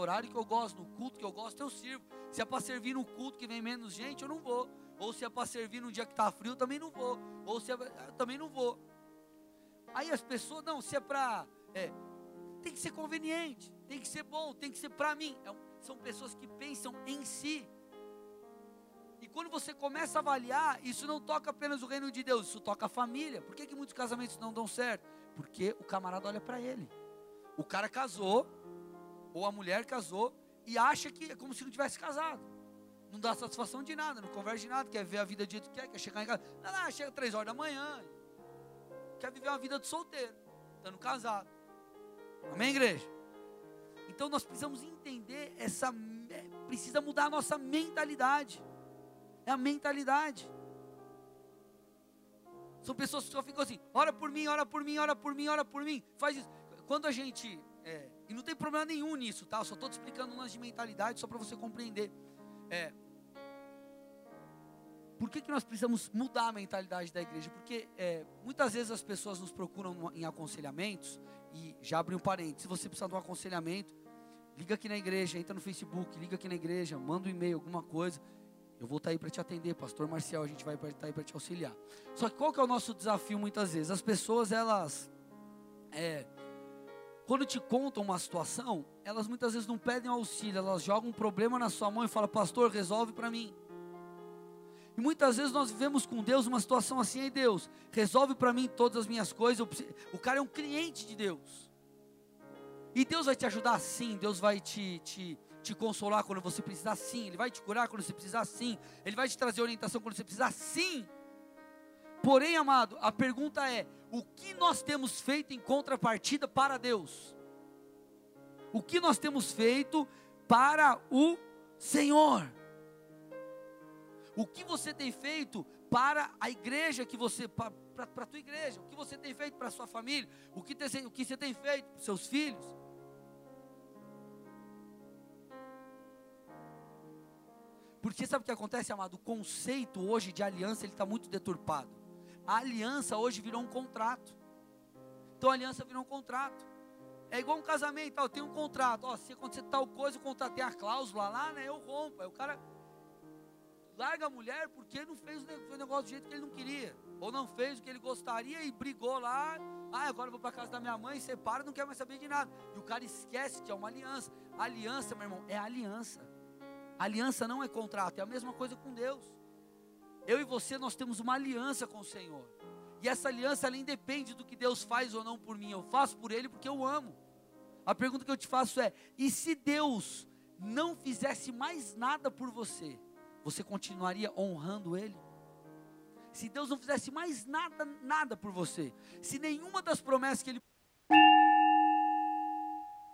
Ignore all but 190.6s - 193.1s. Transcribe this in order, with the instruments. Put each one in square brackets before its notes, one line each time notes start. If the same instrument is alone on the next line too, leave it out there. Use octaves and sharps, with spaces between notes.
[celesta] D#4 F#5 G#5 A6 E7 F7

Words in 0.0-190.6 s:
horário que eu gosto, no culto que eu gosto, eu sirvo. Se é para servir no culto que vem menos gente, eu não vou. Ou se é para servir num dia que está frio, eu também não vou. Ou se é, eu também não vou. Aí as pessoas, não, se é para. É, tem que ser conveniente, tem que ser bom, tem que ser para mim. É, são pessoas que pensam em si. E quando você começa a avaliar, isso não toca apenas o reino de Deus, isso toca a família. Por que, que muitos casamentos não dão certo? Porque o camarada olha para ele. O cara casou, ou a mulher casou, e acha que é como se não tivesse casado. Não dá satisfação de nada, não converge de nada, quer ver a vida do jeito que quer, quer chegar em casa. Não, não, chega três horas da manhã. Quer viver uma vida de solteiro, estando casado. Amém, igreja? Então nós precisamos entender essa. É, precisa mudar a nossa mentalidade. É a mentalidade. São pessoas que só ficam assim, ora por mim, ora por mim, ora por mim, ora por mim. Faz isso. Quando a gente. É, e não tem problema nenhum nisso, tá? Eu só estou te explicando um lance de mentalidade só para você compreender. É, por que, que nós precisamos mudar a mentalidade da igreja? Porque é, muitas vezes as pessoas nos procuram em aconselhamentos, e já abri um parênteses, se você precisar de um aconselhamento, liga aqui na igreja, entra no Facebook, liga aqui na igreja, manda um e-mail, alguma coisa, eu vou estar aí para te atender, pastor Marcial, a gente vai estar aí para te auxiliar. Só que qual que é o nosso desafio muitas vezes? As pessoas, elas, é, quando te contam uma situação, elas muitas vezes não pedem auxílio, elas jogam um problema na sua mão e falam, pastor, resolve para mim. E muitas vezes nós vivemos com Deus uma situação assim, aí Deus, resolve para mim todas as minhas coisas. O cara é um cliente de Deus. E Deus vai te ajudar sim, Deus vai te, te, te consolar quando você precisar, sim. Ele vai te curar quando você precisar, sim. Ele vai te trazer orientação quando você precisar, sim. Porém, amado, a pergunta é: o que nós temos feito em contrapartida para Deus? O que nós temos feito para o Senhor? O que você tem feito para a igreja que você, para a tua igreja? O que você tem feito para a sua família? O que, o que você tem feito para os seus filhos? Porque sabe o que acontece, amado? O conceito hoje de aliança ele está muito deturpado. A aliança hoje virou um contrato. Então a aliança virou um contrato. É igual um casamento, ó, tem um contrato. Ó, se acontecer tal coisa, o contrato tem a cláusula lá, né? Eu rompo. Aí o cara larga a mulher porque não fez o negócio do jeito que ele não queria. Ou não fez o que ele gostaria e brigou lá. Ah, agora eu vou para casa da minha mãe, separa, não quer mais saber de nada. E o cara esquece que é uma aliança. A aliança, meu irmão, é aliança. Aliança não é contrato, é a mesma coisa com Deus. Eu e você, nós temos uma aliança com o Senhor. E essa aliança, ela independe do que Deus faz ou não por mim. Eu faço por Ele porque eu amo. A pergunta que eu te faço é: e se Deus não fizesse mais nada por você, você continuaria honrando Ele? Se Deus não fizesse mais nada, nada por você, se nenhuma das promessas que Ele